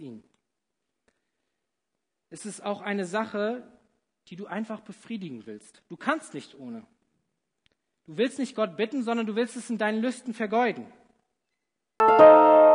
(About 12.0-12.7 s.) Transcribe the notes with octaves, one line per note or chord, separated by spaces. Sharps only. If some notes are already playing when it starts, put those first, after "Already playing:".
Already playing: A3 A4
F5
D#4 C5 D#5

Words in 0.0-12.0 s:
ihn. Es ist auch eine Sache, die du einfach befriedigen willst. Du kannst nicht ohne. Du willst nicht Gott bitten, sondern du willst es in deinen Lüsten vergeuden.